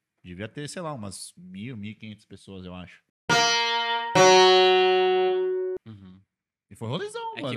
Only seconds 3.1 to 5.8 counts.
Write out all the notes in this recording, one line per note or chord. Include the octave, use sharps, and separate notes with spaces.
A#3
F#3